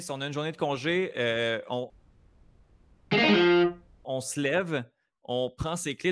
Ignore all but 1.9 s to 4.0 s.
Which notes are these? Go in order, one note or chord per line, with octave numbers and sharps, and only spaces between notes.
G#3
A#3
D#4
G#3
F3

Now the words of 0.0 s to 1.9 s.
si on a une journée de congé, on,